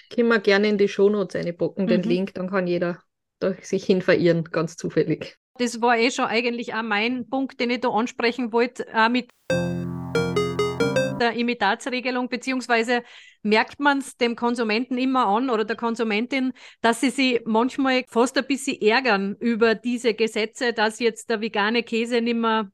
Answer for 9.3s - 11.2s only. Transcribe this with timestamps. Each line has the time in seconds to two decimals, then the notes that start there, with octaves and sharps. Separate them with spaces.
9.50 F2 C3 F3 C5
10.15 F2 C3 F3 A#4
10.36 G#4
10.58 G#4
10.80 C#3 G3 C4 A#4
10.96 C5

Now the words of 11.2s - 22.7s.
der Imitatsregelung, beziehungsweise merkt man es dem Konsumenten immer an oder der Konsumentin, dass sie sich manchmal fast ein bisschen ärgern über diese Gesetze, dass jetzt der vegane Käse nicht mehr